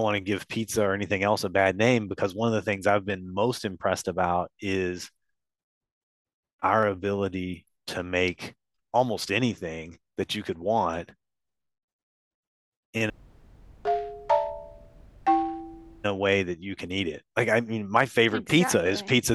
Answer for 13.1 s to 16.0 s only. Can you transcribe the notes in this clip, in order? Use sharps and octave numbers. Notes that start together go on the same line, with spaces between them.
G#4 F5
D5 E5 A5 A#5
E4 G5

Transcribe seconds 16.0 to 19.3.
a way that you can eat it. Like I mean, my favorite exactly. pizza is pizza